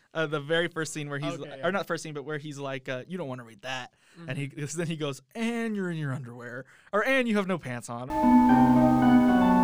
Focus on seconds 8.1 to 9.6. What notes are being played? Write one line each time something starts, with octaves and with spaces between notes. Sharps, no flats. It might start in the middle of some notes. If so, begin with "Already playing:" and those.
Already playing: D#4 A5
B3
C3 G5
D#4
B3 F#5
F#3 F#5
A5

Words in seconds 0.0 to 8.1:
Uh, the very first scene where he's, Okay, yeah. or not first scene, but where he's like, uh, "You don't want to read that," and he Mm-hmm. then he goes, "And you're in your underwear," or "And you have no pants on,"